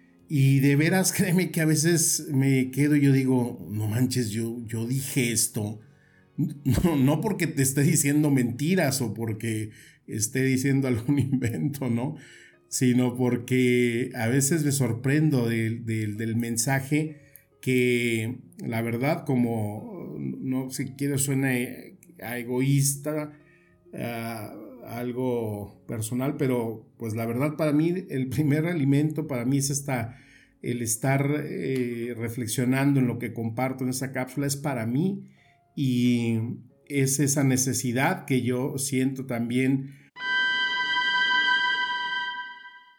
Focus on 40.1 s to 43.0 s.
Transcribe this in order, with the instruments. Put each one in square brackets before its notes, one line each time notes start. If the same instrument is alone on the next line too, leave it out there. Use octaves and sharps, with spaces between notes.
[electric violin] B5 G6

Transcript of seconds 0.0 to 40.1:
Y de veras, créeme que a veces me quedo y yo digo, no manches, yo, yo dije esto. No, no porque te esté diciendo mentiras o porque esté diciendo algún invento, ¿no? Sino porque a veces me sorprendo del mensaje que la verdad, como no sé, quiero suena a egoísta, ah, algo personal, pero pues la verdad para mí el primer alimento para mí es esta, el estar eh, reflexionando en lo que comparto en esa cápsula es para mí y es esa necesidad que yo siento también